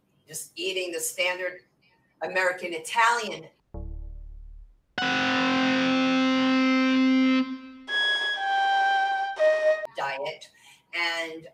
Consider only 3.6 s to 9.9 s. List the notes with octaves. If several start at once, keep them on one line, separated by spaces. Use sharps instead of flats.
D1
C4 F#5
G#6
G5
D#5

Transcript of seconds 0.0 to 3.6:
just eating the standard American Italian